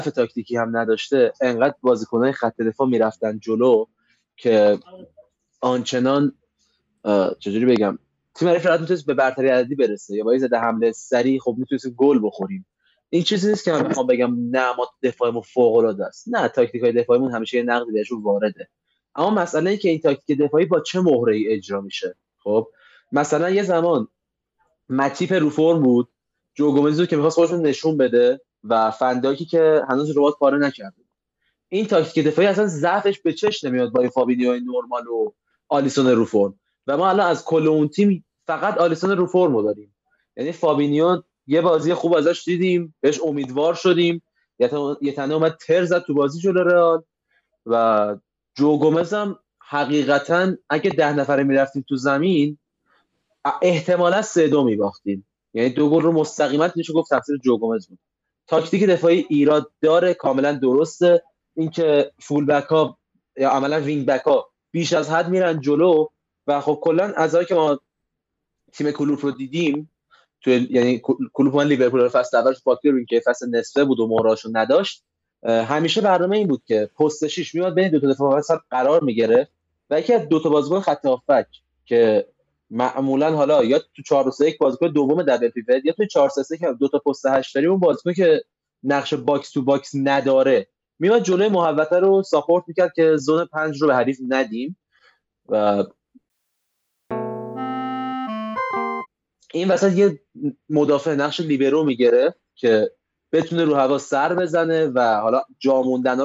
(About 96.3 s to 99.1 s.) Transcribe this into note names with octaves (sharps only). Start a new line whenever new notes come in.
B2 A3
C4
A3
B4 C5 C6
A#3 G4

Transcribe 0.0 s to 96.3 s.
تاکتیکی هم نداشته انقدر بازیکنهای خط دفاع می‌رفتن جلو که آنچنان چجوری بگم؟ تیم حریف می‌تونست به برتری عددی برسه. یا با زده حمله سری خب می‌تونست گل بخوریم. این چیزی نیست که من می‌خوام بگم نه ما دفاعمون فوق العاده است. نه تاکتیک های دفاعیمون همیشه نقدی بهشون وارده. اما مسئله این که این تاکتیک دفاعی با چه مهره ای اجرا میشه؟ خب مثلا یه زمان متیپ رو فرم بود جو گومزو که می‌خواست خودشون نشون بده و فن دایکی که هنوز رباط پاره نکرده این تاکتیک دفاعی اصلا ضعفش به چش نمیاد با فابینیو نرمال و آلیسون رو فرم و ما الان از کل اون تیم فقط آلیسون رو فرم داریم. یعنی فابینیو یه بازی خوب ازش دیدیم بهش امیدوار شدیم. یه تنه اومد تر زد تو بازی جلو رئال. و جو گومز هم حقیقتا اگه ده نفره می‌رفتیم تو زمین احتمالا سه دو میباختیم. یعنی دو گل رو مستقیما میشه گفت تقصیر جو گومز بود. تاکتیک دفاعی ایراد داره کاملا درسته. اینکه full back ها یا عملا wing back ها بیش از حد میرن جلو و خب کلا از که ما تیم کلوپ رو دیدیم تو یعنی کلوپ من لیورپول رو فصل اول فاکتور که فصل نصفه بود و مهراشو نداشت. همیشه برنامه این بود که پست 6 میاد بین دو تا دفاع وسط قرار می‌گیره و یکی از دو تا بازیکن خط که معمولا حالا یا تو 4 3 1 بازیکن دوم double pivot یا تو 4 3 3 که دو تا پست 8 داریم اون بازیکن که نقش box to box نداره. میاد جلوی محوطه رو support می‌کرد که zone 5 رو به حریف ندیم. و